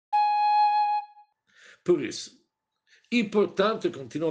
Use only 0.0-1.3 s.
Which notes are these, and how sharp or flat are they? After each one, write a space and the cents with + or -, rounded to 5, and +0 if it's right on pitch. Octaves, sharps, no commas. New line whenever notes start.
G#5 +10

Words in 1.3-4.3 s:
Por isso, e portanto, continua